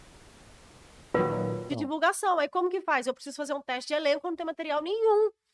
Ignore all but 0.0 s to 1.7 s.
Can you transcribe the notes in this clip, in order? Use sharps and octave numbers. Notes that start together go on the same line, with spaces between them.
A#2 D#3 F#3 F4 B4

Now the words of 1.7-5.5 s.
De divulgação. Aí como que faz? Eu preciso fazer um teste de elenco, não tem material nenhum